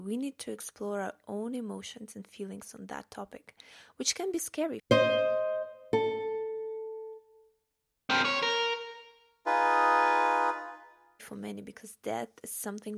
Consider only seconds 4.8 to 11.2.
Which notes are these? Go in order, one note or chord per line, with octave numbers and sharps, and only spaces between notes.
C5 D#5
A4
C4 A#4
C#5
A#4
D#4 F4 G#4 B4